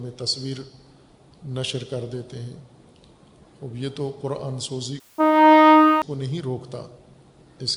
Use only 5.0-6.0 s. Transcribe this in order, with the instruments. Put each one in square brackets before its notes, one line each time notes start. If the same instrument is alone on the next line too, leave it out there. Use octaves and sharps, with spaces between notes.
[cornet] D#4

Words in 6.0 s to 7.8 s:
کو نہیں روکتا۔ اس